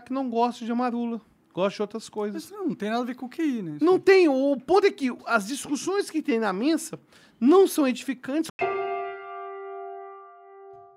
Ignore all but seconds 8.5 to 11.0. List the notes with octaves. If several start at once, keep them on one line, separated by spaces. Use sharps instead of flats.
G4 F5 C7 D#7 E7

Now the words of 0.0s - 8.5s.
que não gosta de amarula, gosta de outras coisas. Isso não tem nada a ver com o QI, né? Não tem. O ponto é que as discussões que tem na mensa não são edificantes